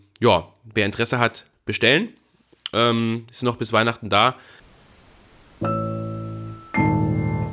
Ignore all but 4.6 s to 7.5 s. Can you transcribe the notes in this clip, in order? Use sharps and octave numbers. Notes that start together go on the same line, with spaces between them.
A1 C#5 E6
D#1 G#1 A5 C7